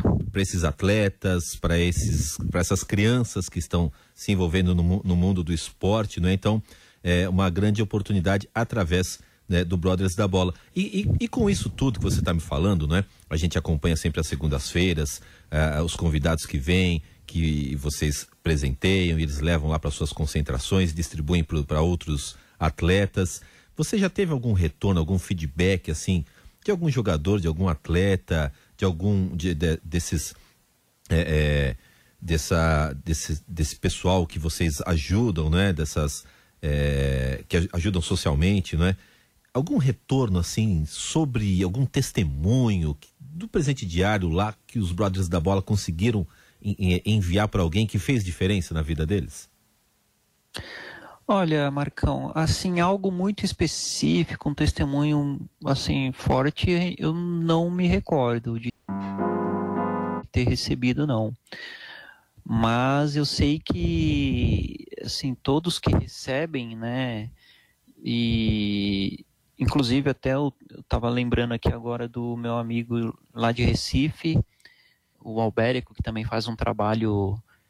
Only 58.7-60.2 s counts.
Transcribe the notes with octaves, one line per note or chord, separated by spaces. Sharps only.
G2
F3 G#3 B3 F4
G2
F3 G#3 B3 F4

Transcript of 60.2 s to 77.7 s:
ter recebido não. Mas eu sei que assim, todos que recebem, né, e inclusive até eu estava lembrando aqui agora do meu amigo lá de Recife, o Albérico, que também faz um trabalho